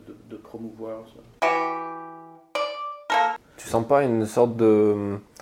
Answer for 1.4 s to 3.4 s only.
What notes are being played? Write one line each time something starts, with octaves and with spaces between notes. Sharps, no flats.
E3 F#4 G4
D5
A#3 A4 A#4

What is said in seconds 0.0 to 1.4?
de, promouvoir ça.